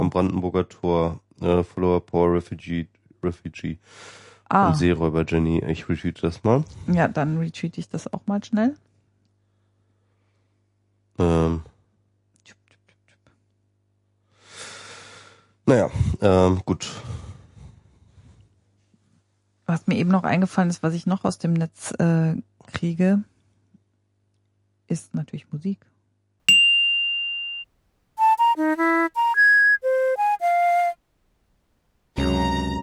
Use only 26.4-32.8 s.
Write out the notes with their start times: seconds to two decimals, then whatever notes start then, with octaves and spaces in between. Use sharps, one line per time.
26.49 F7
28.19 A5
28.39 A#5
28.57 D#4
28.77 E4
29.16 A#5
29.36 G#6
29.83 C5
30.17 G#5
30.41 F5
32.18 C#2 F#2 C3 G#3 C#4 A#5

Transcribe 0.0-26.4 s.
am Brandenburger Tor, äh, Follower Power Refugee, Refugee ah, und Seeräuber Jenny. Ich retweet das mal. ja, dann retweet ich das auch mal schnell. Ähm, naja, ähm, gut. Was mir eben noch eingefallen ist, was ich noch aus dem Netz äh, kriege, ist natürlich Musik.